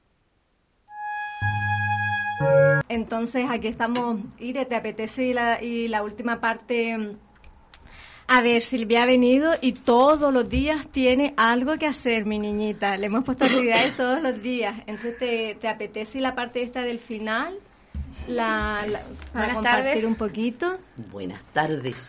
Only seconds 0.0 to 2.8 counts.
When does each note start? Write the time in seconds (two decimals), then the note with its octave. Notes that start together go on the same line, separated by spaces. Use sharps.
0.90 G#5
1.42 G#2
2.40 D3 A#4 C#5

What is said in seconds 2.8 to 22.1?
entonces aquí estamos, Ire, ¿te apetece y la, y la última parte? A ver, Silvia ha venido y todos los días tiene algo que hacer, mi niñita. Le hemos puesto actividades todos los días. Entonces, ¿te, te apetece la parte esta del final? La, la- para Buenas compartir tardes. un poquito. Buenas tardes.